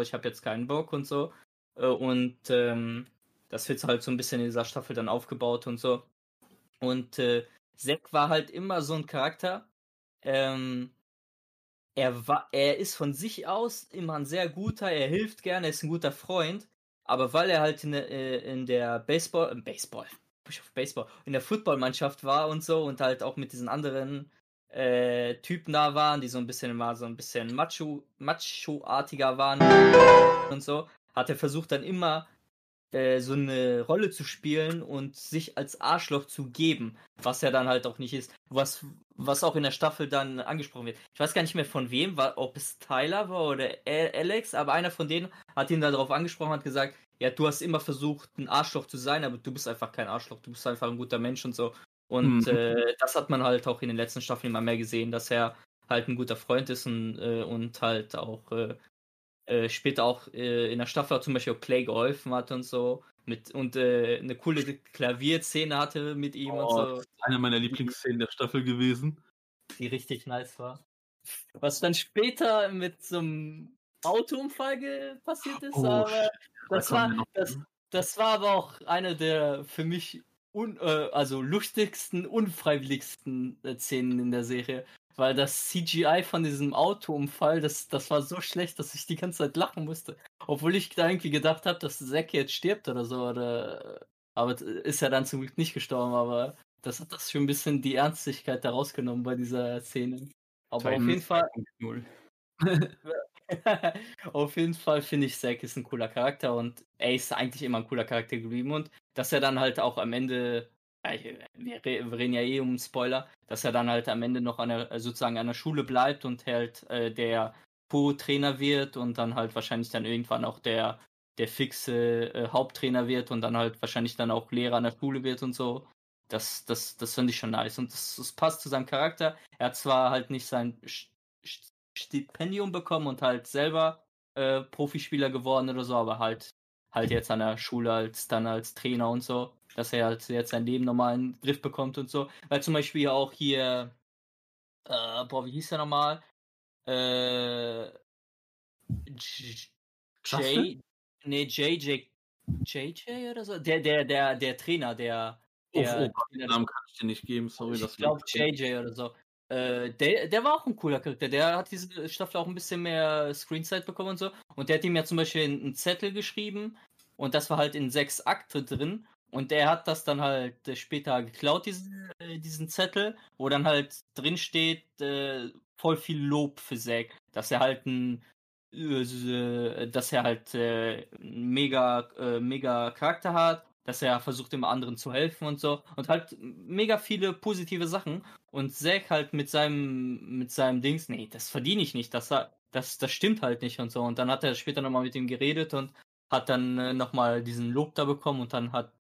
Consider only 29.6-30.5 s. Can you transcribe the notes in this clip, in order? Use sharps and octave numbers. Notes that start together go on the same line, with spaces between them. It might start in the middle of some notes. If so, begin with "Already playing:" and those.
Already playing: C3 E3 G3
G4
B4
C5
B4